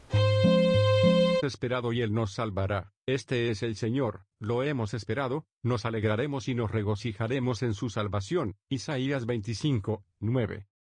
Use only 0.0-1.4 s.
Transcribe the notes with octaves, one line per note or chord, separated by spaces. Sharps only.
G#2 C5
F3 G#3 C4
G#2
F3 G#3 C4